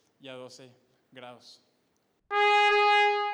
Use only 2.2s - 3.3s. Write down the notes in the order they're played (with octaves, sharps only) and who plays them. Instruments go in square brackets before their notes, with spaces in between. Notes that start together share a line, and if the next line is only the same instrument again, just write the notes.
[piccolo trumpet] G#4
G#4